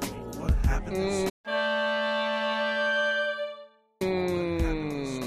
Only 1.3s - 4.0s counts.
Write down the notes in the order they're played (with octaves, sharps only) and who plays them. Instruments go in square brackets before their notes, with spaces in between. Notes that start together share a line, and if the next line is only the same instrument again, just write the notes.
[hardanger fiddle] A3 [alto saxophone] D5 [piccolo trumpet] G6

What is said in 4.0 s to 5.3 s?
week?